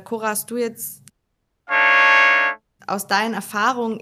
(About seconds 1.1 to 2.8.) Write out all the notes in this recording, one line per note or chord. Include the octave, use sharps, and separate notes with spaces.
A3 D4 D#4 C#5 F5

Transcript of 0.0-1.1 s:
Cora, hast du jetzt